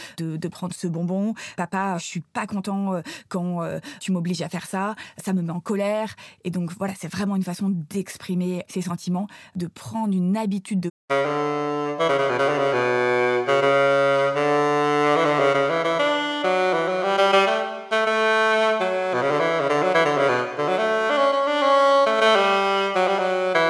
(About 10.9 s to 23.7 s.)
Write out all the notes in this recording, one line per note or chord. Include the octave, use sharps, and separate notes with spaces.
C#3
D3
E3
C#3
C#3
B2
C#3
D3
C#3
B2
C#3
C#3
D3
E3
D3
C#3
C#3
E3
E3
D4
F#3
E3
F#3
G3
G3
G3
A3
A3
A3
F#3
B2
C#3
D3
E3
C#3
D3
F#3
E3
D3
C#3
B2
D3
F#3
A3
D4
C#4
C#4
D4
C#4
A3
A3
G3
F#3
G3
F#3
E3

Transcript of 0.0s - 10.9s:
de, de, prendre ce bonbon. Papa, je suis pas content quand tu m'obliges à faire ça. Ça me met en colère. Et donc voilà, c'est vraiment une façon d'exprimer ses sentiments, de prendre une habitude de